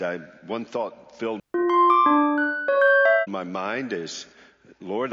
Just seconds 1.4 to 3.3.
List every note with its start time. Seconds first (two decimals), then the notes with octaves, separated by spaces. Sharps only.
1.54 F4
1.70 C6
1.90 D6
2.06 D4
2.38 F#6
2.68 C#5
2.81 G6
3.05 E5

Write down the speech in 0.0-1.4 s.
I, one thought filled